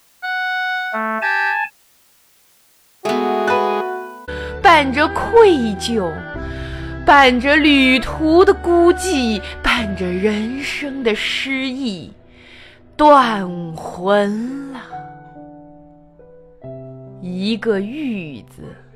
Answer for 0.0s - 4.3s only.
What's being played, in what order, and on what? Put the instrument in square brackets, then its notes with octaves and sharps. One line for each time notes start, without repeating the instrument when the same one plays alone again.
[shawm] F#5
[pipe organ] A3
[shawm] G4 [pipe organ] G#5 A5
[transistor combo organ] G#3 G#4 [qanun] A3 B3 [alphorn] F#4
[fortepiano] B4 F#6 [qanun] A5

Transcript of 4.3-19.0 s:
伴着愧疚，伴着旅途的孤寂，伴着人生的失意。断魂了，一个玉字，